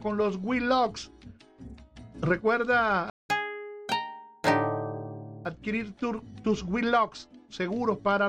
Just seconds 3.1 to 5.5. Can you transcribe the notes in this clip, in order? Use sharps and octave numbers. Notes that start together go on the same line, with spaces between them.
G#4
G5 A#5
A2 D3 D#4 G4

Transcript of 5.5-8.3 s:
adquirir tu- tus Locks seguros para